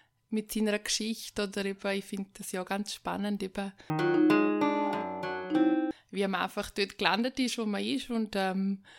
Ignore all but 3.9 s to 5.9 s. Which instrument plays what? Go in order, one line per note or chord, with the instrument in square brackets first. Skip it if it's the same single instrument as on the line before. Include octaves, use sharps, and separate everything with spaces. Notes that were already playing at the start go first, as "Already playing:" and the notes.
Already playing: [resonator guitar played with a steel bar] D#3
[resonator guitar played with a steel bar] F#3 [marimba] F4
[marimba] D#4
[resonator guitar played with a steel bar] G#3
D4
F#2
F#3
[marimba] D#4
[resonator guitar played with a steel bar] C4 [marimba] E4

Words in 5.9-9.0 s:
wie man einfach dort gelandet ist, wo man ist und ähm,